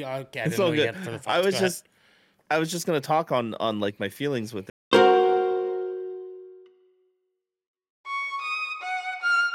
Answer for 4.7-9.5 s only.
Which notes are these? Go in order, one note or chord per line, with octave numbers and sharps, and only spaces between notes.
F#4 A#4 C5
C#6
D#6
F#5
F6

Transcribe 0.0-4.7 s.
okay, I didn't It's all know good. had further I was Go ahead. just, I was just gonna talk on on like my feelings with